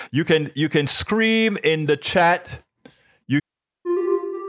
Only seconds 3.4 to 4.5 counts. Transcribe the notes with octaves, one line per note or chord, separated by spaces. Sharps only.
F4
G4
F4
G4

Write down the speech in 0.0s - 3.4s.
You can you can scream in the chat. You